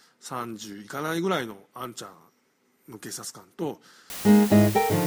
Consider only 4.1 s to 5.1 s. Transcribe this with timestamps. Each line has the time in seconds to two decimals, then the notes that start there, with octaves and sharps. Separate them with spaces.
4.25 G#3 A#3 D#4
4.50 D#2 G#2 G#3 E4 D#5
4.75 A4 A#4 G5
4.90 D3 D#3 F3 F4